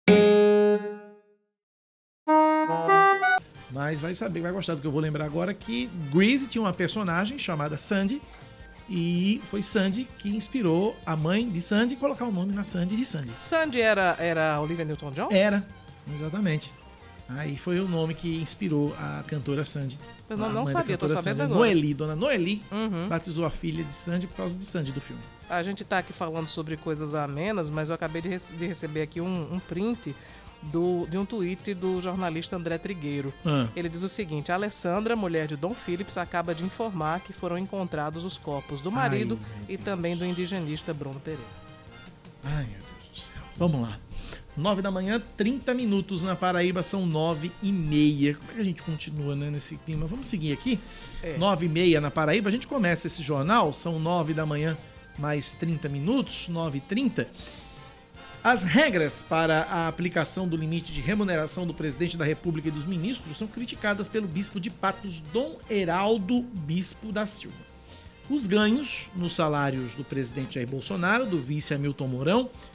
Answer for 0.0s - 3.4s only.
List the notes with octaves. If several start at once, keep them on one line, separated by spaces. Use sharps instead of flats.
G#3
D#4
E3
G4
F#5